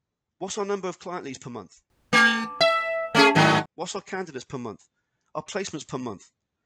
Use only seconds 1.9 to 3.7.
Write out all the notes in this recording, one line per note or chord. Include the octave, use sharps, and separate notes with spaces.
A3
E5
A3 C#4 G#4
G#2 D#3 F#3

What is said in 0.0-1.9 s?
what's our number of client leads per month?